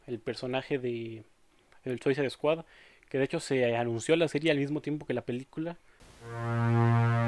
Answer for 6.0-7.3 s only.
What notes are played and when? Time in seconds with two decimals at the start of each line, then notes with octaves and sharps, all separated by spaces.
6.19 A#2
6.49 A#2